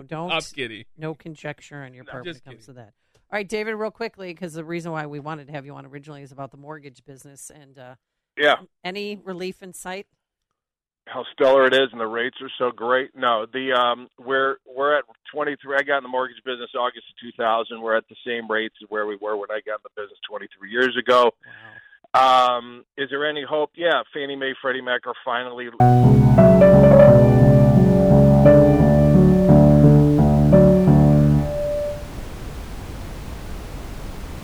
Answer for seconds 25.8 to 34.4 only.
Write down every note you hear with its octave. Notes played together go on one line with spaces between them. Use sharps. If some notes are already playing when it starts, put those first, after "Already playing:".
Already playing: B2 F#5
C#2
F#3 E5
D5
C#2
D5
C#5
D5
B2
C#2
F#3
C#2
D3 D5
D2
F#3
D2
D3
D2
F#3 D5
D2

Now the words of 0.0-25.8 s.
Don't. I'm kidding. No conjecture on your No, part when it comes to that. All right, David, real quickly, because the reason why we wanted to have you on originally is about the mortgage business and uh, Yeah. any relief in sight. How stellar it is and the rates are so great. No, the um we're we're at 23. I got in the mortgage business August of 2000. We're at the same rates as where we were when I got in the business 23 years ago. Wow. Um, is there any hope? Yeah, Fannie Mae, Freddie Mac are finally